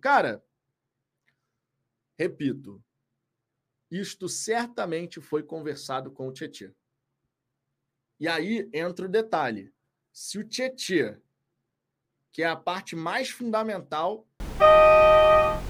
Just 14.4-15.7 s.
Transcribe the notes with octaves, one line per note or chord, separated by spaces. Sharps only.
F3 G4 D#5